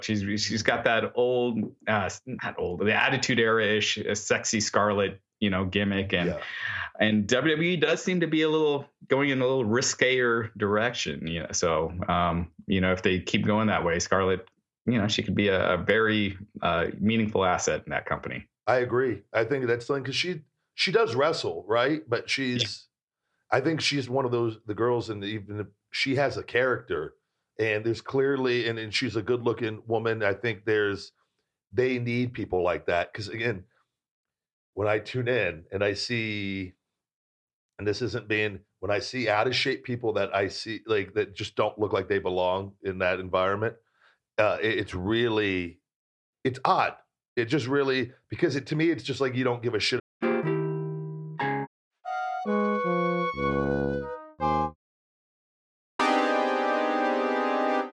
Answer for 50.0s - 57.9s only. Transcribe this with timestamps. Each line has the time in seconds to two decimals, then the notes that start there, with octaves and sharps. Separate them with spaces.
50.22 A#3 F4 G4 G#4 C5
50.43 D#3 E4 G4
51.40 C#2 C#3 G#4 G#5 A#5
52.05 D#5 F5 F#5
52.46 G#3 B4 C#6
52.84 F3
53.36 C#2 B4
54.01 D#4
54.40 D#2 C5 G#5 C6 D6
55.99 B3 C4 D4 D#4 G4 G#4